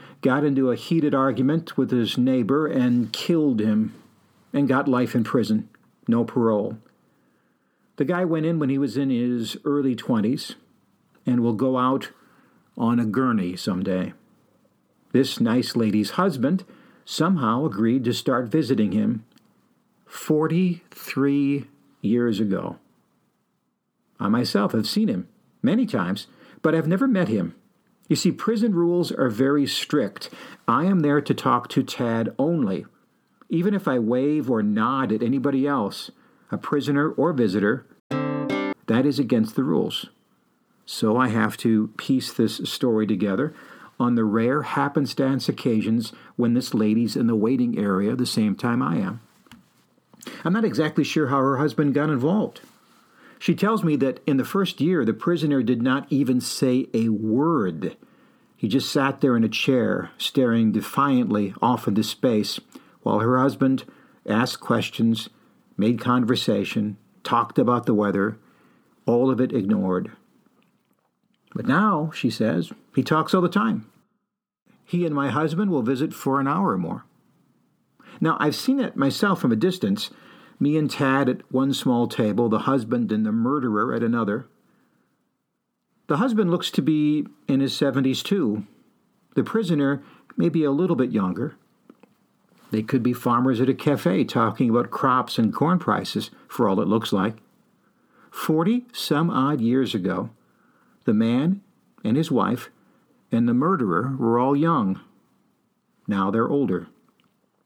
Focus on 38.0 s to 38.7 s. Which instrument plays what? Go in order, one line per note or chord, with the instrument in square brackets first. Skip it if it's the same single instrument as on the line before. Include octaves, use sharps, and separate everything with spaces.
[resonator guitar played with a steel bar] D3 [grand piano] C4
[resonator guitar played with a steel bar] G3 D4